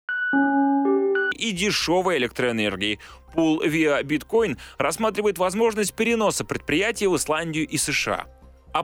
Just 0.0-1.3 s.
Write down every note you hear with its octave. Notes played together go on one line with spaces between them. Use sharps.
F#6
C#4
G4
F#6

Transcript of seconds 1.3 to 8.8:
и дешевой электроэнергией. Пул Via Bitcoin рассматривает возможность переноса предприятия в Исландию и США. О